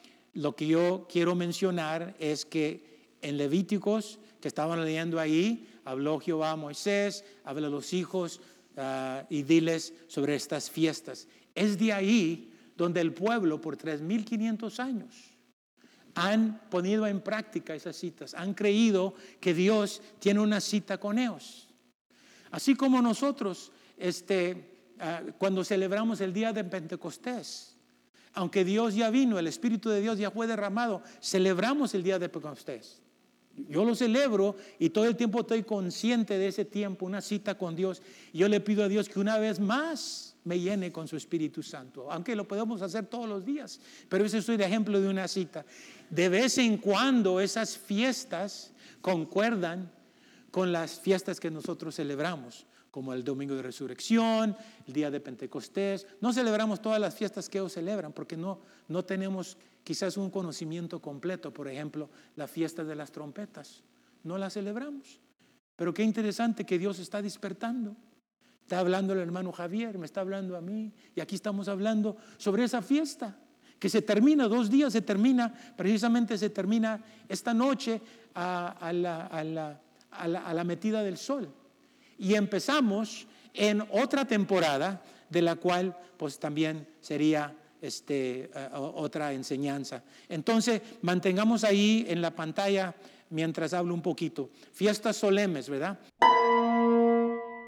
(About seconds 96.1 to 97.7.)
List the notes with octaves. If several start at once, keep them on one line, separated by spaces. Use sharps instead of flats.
A#3 B5